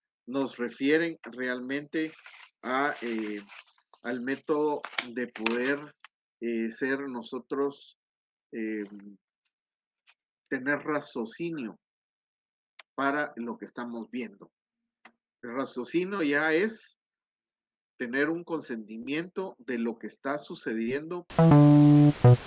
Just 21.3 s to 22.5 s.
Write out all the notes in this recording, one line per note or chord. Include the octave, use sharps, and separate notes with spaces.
E3
D3
B2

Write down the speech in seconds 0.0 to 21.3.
nos refieren realmente a, eh, al método de poder eh, ser nosotros, tener raciocinio para lo que estamos viendo. El raciocinio ya es tener un consentimiento de lo que está sucediendo